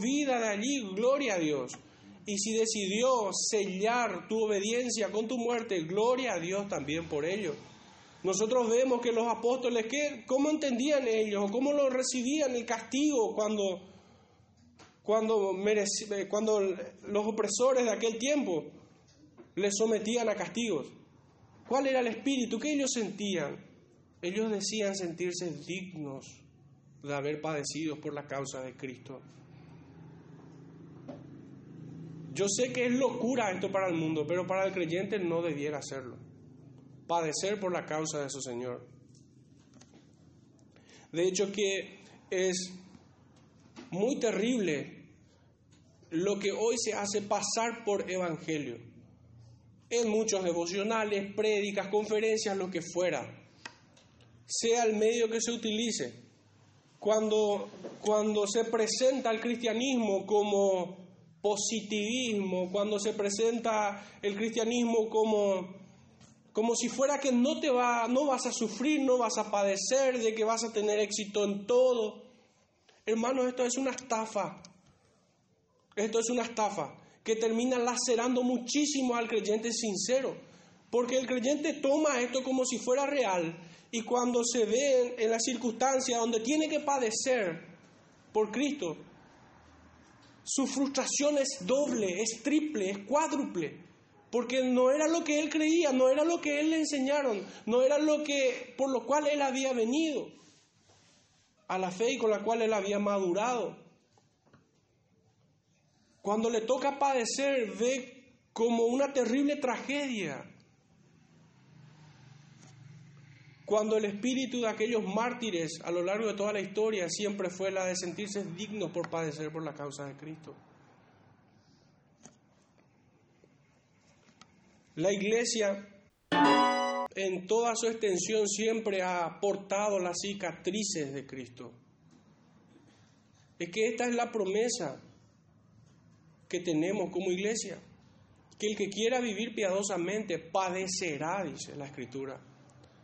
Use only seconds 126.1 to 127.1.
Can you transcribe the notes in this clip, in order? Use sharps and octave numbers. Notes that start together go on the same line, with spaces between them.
F3 D4 D5
B3 G#4 C#5 B5